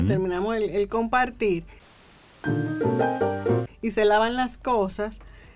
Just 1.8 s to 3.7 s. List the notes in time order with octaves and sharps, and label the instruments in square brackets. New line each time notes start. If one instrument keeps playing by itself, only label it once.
[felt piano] A#2 D3 D#3 G6
D#4
B2 A3 C#4 A#4
C4 A#4 D#5 G5 G#5 G6
G2 A#4 D5 G5
A#2 C4 F#4 A#4